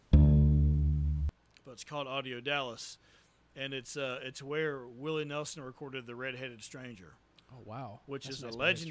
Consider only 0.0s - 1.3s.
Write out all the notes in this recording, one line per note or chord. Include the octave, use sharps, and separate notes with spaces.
D2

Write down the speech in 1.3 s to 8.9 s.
but it's called Audio Dallas, and it's uh it's where Willie Nelson recorded the Red-Headed Stranger. Oh wow. which That's is a a nice bit history.